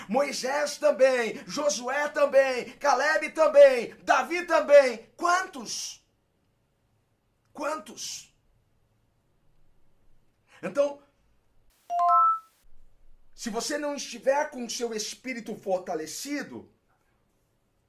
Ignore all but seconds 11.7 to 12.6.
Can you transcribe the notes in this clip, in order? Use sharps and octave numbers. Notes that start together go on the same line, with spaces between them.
F5
C6
E6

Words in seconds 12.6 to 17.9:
se você não estiver com o seu espírito fortalecido,